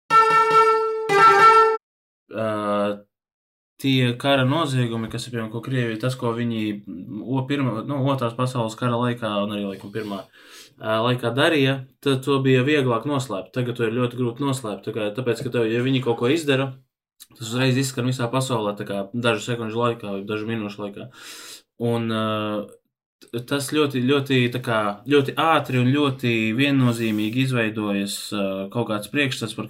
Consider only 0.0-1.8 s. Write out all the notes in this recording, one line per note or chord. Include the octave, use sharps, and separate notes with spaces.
A4
A4
A4
G4
A4
G4
A4